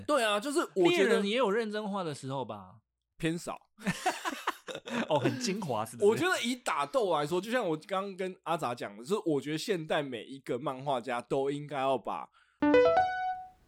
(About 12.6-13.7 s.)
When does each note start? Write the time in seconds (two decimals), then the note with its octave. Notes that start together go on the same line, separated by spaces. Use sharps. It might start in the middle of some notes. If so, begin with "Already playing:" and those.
12.62 D4
12.74 B4
12.85 E5
12.97 F#5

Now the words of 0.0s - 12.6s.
对啊，就是我觉得猎人也有认真画的时候吧，偏少。哦，很精华是不是？我觉得以打斗来说，就像我刚刚跟阿杂讲的，就是我觉得现代每一个漫画家都应该要把